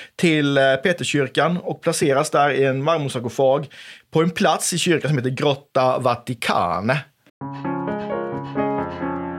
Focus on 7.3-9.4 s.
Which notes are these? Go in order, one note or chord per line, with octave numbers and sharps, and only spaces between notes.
C#3
F3 C#4
G#3
F4 A#4 C#5
C#3
G#3 C#4 G#4 D#5
F2
F3 C#4